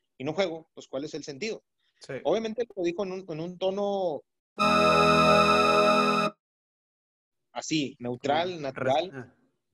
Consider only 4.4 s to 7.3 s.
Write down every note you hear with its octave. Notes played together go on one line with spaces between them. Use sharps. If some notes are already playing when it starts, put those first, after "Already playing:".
E2 G#3 D#6 E6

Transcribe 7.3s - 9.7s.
así, neutral, natural. Ah.